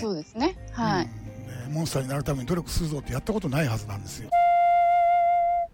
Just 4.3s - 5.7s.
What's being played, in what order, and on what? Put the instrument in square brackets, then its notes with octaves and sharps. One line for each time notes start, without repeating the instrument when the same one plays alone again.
[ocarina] F5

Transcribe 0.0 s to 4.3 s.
そうですね。はい。うんねモンスターになるために努力するぞってやったことないはずなんですよ。